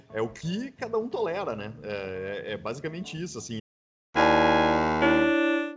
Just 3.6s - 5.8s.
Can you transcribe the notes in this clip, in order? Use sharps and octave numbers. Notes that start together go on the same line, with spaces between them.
D#2 E4 D5 G#5 A5
D4 E4 C#5